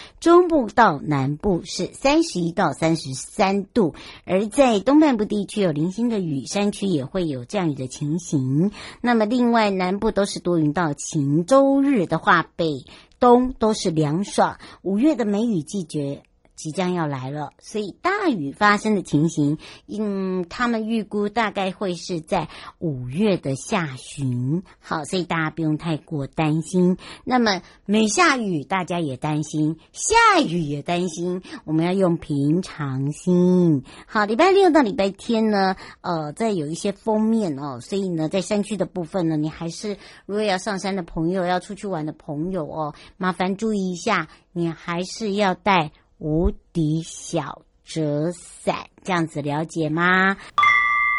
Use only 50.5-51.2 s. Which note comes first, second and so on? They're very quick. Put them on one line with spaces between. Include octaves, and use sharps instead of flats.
D6 C7 B6